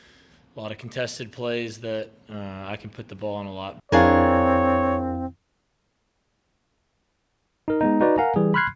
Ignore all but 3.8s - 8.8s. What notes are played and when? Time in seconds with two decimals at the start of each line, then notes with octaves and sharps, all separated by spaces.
3.92 F2 C4 D4 E4 G#4 A#4 C#5 F5
7.68 D#4 A#4
7.81 G#3 B3 D#4
8.01 D#4 F#4 B4 D5
8.18 A#4 F5 F#5 G#5 A#5
8.36 E3 G3 G#4
8.54 B5 C6 F6 F#6 G#6 C7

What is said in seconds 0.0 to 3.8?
a lot of contested plays that uh, I can put the ball in a lot